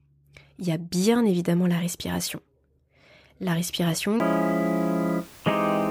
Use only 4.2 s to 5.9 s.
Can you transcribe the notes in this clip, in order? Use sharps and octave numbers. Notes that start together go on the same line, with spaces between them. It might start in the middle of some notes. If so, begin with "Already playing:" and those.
Already playing: F3 G#3 C#4 E4
E3 G#3 C4 D#4 G4